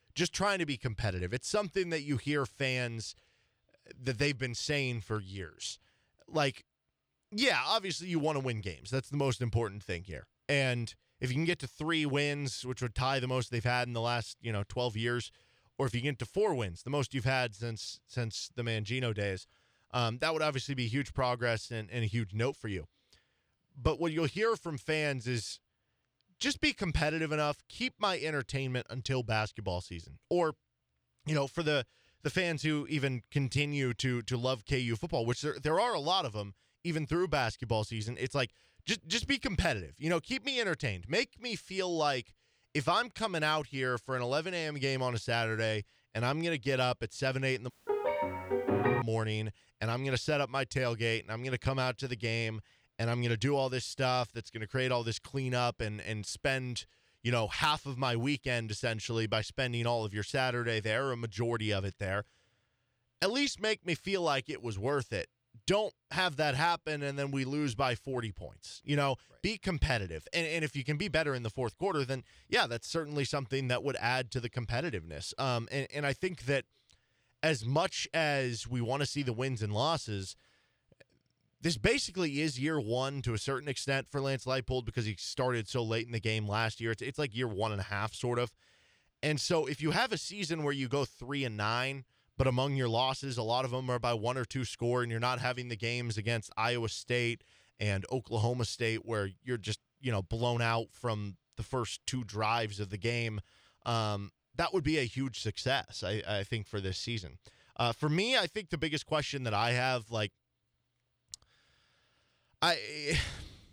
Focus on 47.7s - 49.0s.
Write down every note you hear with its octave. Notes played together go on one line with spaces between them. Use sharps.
G#4 A#4
C5 D5 A#5 C#7
F#2
B3 G4
G#2 B2 G3 C#4 D4
F#1 B2 G#4 A#5 A#6 D7